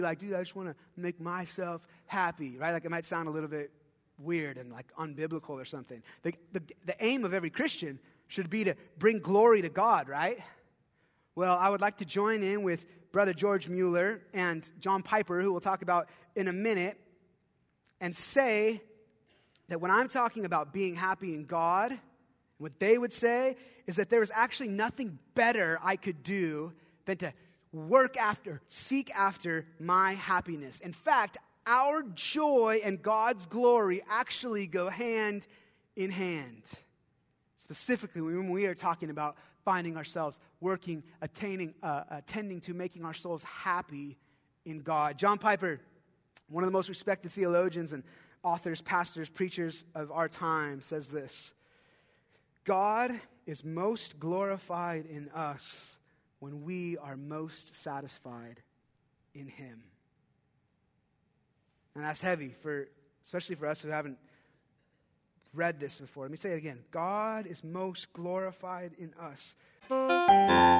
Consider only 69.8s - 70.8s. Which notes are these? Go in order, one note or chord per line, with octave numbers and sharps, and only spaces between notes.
C4
F4
G3 G5
F2
A5